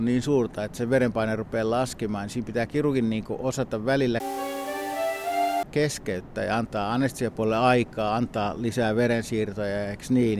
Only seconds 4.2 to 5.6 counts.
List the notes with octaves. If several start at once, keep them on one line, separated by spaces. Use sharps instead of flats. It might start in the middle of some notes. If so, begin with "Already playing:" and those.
Already playing: C#4 G4
C#5
D4 D5
G4
E5
D4 G4 F5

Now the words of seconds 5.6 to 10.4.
keskeyttää ja antaa anestesiapuolelle aikaa, antaa lisää verensiirtoja, eikö niin,